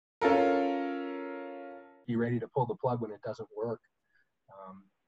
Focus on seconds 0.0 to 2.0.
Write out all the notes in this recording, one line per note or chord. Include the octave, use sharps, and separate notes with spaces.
C#4 F4 A4 A#4